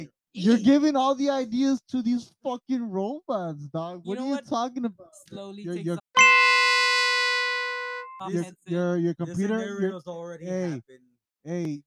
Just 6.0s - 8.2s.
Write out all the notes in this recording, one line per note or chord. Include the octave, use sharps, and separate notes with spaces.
B4 C6 C7 E7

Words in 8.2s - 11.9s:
off your, headset. your, your This computer, your, scenario's already hey. happened. hey,